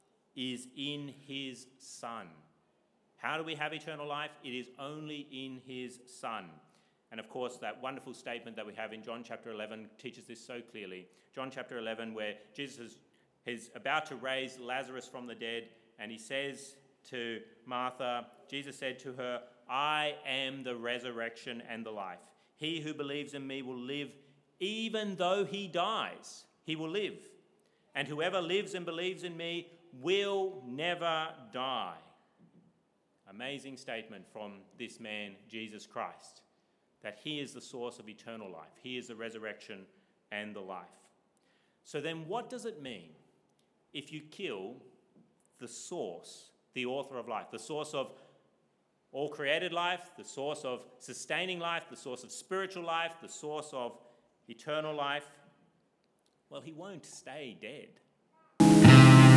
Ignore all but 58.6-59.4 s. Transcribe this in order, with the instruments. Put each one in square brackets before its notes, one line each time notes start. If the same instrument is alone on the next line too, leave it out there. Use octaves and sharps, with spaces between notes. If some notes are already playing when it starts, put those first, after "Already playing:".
Already playing: [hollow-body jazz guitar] C#3 E3 G#3 D#4 G#4
[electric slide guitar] A2
C3